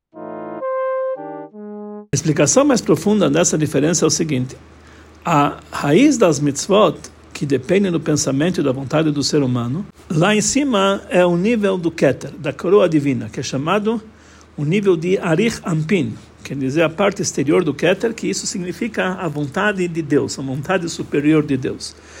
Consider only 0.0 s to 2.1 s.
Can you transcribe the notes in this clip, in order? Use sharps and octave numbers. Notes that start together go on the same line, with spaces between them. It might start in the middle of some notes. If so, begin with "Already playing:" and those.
A2 E3 D#4 F4
C5
D#3 D4 G4
G#3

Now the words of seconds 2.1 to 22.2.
explicação mais profunda dessa diferença é o seguinte: a raiz das mitzvot, que dependem do pensamento e da vontade do ser humano, lá em cima é o nível do Keter, da coroa divina, que é chamado o nível de Arich Ampin, quer dizer a parte exterior do Keter, que isso significa a vontade de Deus, a vontade superior de Deus.